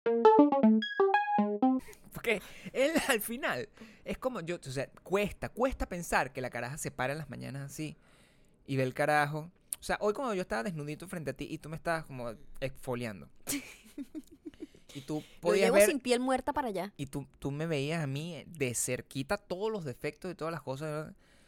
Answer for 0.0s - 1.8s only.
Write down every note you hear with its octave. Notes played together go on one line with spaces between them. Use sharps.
A#3
A4
D4
C#4
A3
G#6
G4
G#5
G#3
C4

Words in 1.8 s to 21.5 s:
Porque él al final es como yo, o sea, cuesta, cuesta pensar que la caraja se para en las mañanas así y ve el carajo. O sea, hoy cuando yo estaba desnudito frente a ti y tú me estabas como exfoliando. y tú Lo podías llevo ver sin piel muerta para allá. y tú, tú me veías a mí de cerquita todos los defectos y todas las cosas.